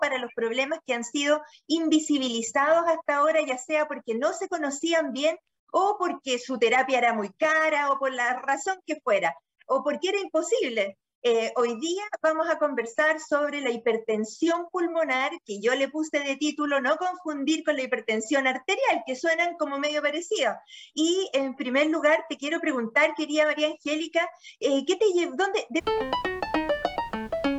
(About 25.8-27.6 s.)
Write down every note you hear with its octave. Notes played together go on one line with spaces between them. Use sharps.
A4
C4
B5
F#4
A5
D#4
D5
F#5
A#5
A3
E5
C#4